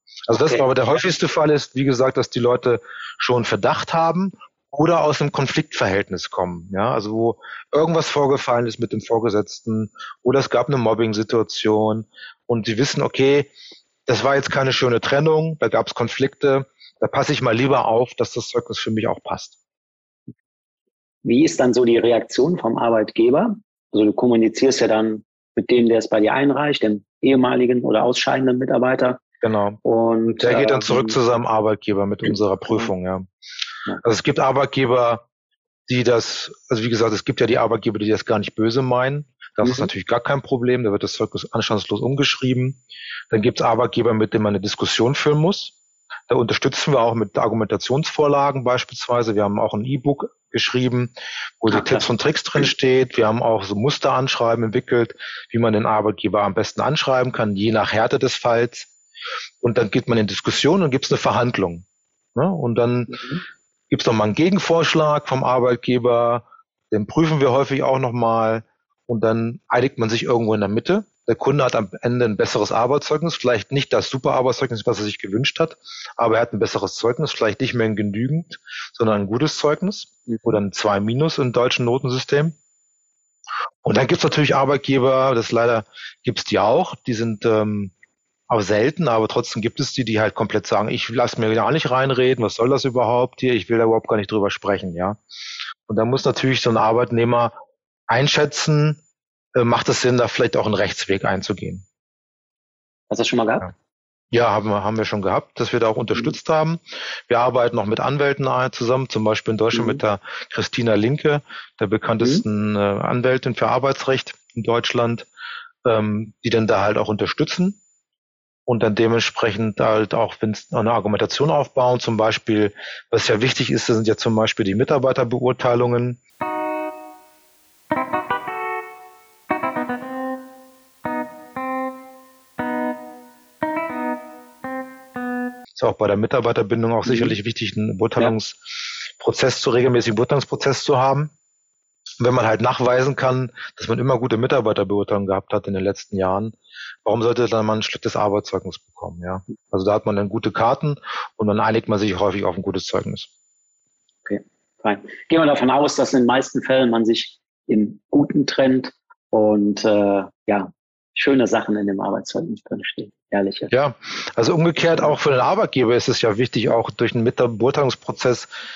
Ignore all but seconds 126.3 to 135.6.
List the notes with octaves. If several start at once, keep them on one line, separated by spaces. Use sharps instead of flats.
D#4 F#4
D#4
C4 E4
D#4 F#4
G4 B4
F#4 A4
D#4 F#4
C4 E4
B3 D#4
B3
C4
B3 D#4
C4
B3 D#4
D#4
E4
B3 D#4
C4
B3